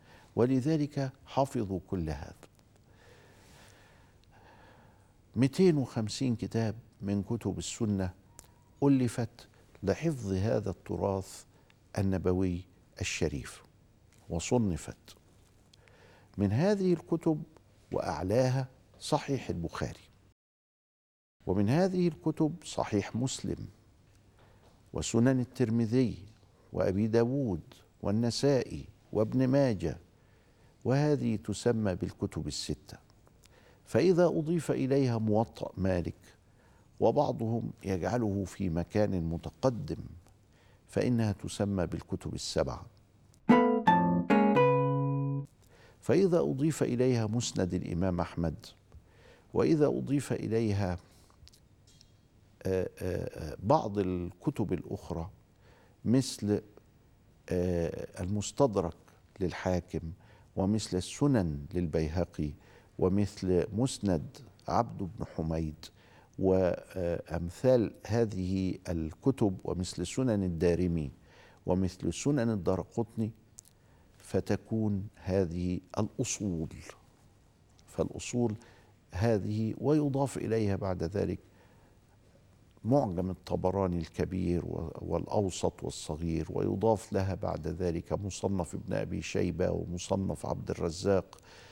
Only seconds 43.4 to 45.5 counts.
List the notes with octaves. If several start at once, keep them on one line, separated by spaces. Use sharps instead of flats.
A3 B3 A4 B4 F5 B5
F2 A2 A5
G#3 A#3 C#4
C#3 B4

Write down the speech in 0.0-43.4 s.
ولذلك حفظوا كل هذا. 250 كتاب من كتب السنة ألفت لحفظ هذا التراث النبوي الشريف وصنفت من هذه الكتب وأعلاها صحيح البخاري ومن هذه الكتب صحيح مسلم وسنن الترمذي وأبي داود والنسائي وابن ماجه وهذه تسمى بالكتب الستة. فإذا أضيف إليها موطأ مالك وبعضهم يجعله في مكان متقدم فإنها تسمى بالكتب السبعة.